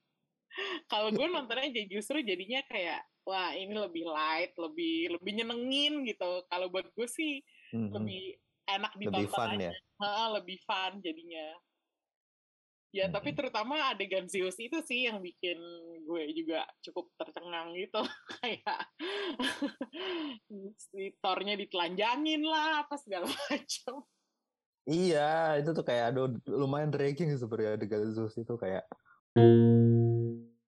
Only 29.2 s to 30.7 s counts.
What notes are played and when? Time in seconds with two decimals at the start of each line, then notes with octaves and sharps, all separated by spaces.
29.36 A#2 A#3